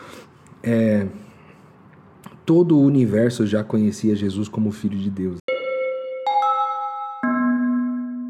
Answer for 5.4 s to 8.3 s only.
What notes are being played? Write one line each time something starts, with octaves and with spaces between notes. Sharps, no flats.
C5
G#5
E6
B3